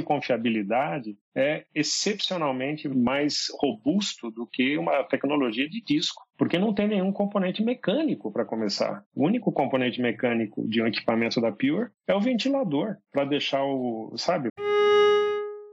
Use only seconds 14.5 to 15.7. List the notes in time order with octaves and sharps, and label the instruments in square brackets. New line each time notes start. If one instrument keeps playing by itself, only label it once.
[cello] G#4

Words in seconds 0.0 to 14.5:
confiabilidade é excepcionalmente mais robusto do que uma tecnologia de disco, porque não tem nenhum componente mecânico para começar. O único componente mecânico de um equipamento da Pure é o ventilador, para deixar o, sabe,